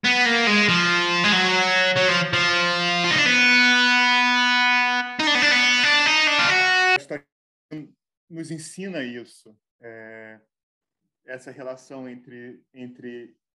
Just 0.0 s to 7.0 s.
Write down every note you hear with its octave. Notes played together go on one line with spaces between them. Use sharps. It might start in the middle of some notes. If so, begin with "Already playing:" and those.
B3
A#3
G#3
F3
G#3
F#3
F#3
F3
F3
F4
D#4
D4
B3
D#4
D4
B3
D4
B3
D4
D#4
D4
F4
F#4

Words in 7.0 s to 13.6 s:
história nos ensina isso. É, essa relação entre, entre